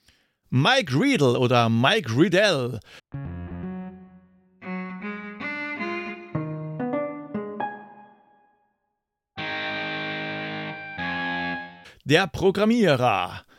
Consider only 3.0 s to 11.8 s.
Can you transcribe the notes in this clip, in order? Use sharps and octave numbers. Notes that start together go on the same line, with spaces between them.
C#3
F2
F2
F#3
F#3
G#3
D4
G#3 F4
D#3
B3
D4
G#3
G#5
D#3 G#3 G5
F2 G#5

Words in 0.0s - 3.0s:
Mike Riedel oder Mike Riedel,